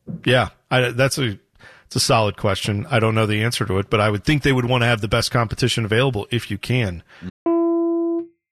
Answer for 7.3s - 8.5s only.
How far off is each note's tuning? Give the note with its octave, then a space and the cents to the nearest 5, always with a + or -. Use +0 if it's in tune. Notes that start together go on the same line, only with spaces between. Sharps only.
E4 +35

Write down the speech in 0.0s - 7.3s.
Yeah, I, that's a it's a solid question. I don't know the answer to it, but I would think they would want to have the best competition available if you can.